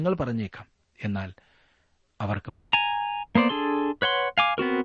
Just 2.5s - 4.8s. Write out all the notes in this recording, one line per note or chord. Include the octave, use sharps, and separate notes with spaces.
G#5 A#5
A#3 B3 C5 D5
D4 G#4 A4 C6
B4 C#5 F#5 C6
F5 G#5 D6
B3 C4 F#4 A#4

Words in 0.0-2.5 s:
നിങ്ങൾ പറഞ്ഞേക്കാം. എന്നാൽ അവർക്ക്